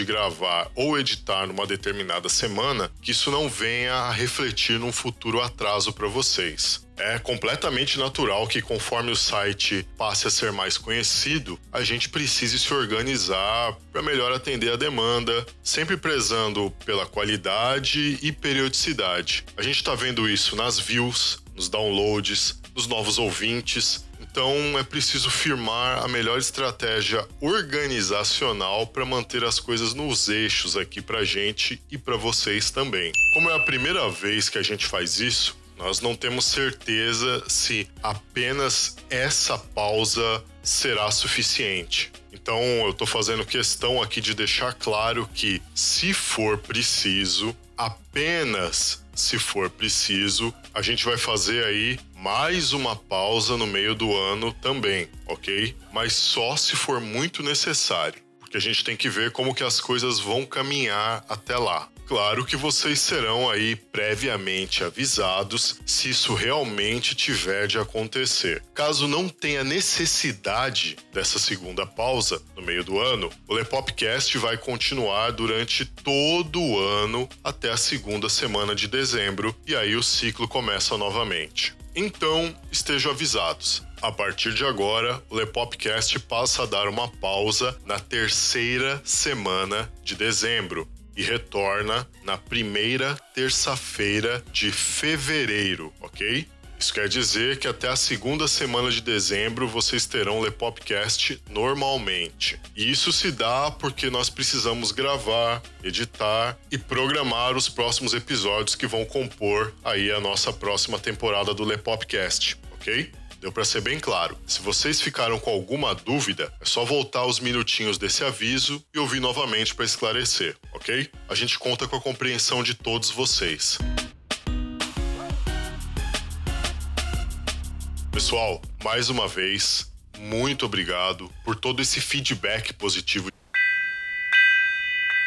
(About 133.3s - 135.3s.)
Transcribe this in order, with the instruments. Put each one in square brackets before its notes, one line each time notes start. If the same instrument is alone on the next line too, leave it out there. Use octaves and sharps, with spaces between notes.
[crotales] G6 B6 D#7 F#7
G6 B6 D#7 F#7
G6 B6